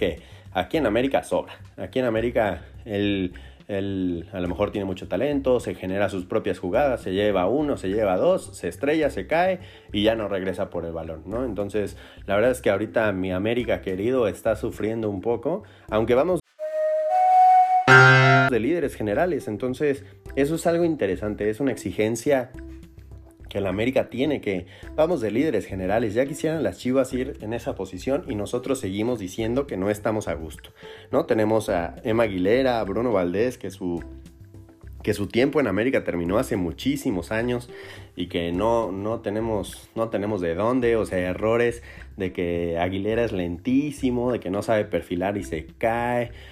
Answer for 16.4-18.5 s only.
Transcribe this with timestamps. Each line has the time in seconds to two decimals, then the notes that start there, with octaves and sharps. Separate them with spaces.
16.60 D#5
17.09 F#5
17.88 C3 G5 F6 G6
18.22 F5